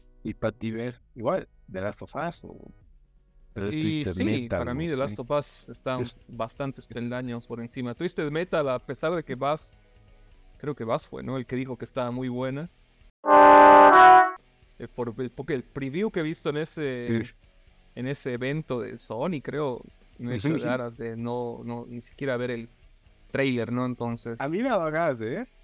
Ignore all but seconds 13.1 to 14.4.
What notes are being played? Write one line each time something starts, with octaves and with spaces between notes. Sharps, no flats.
G#3 D4 G4 C5
E4 F#4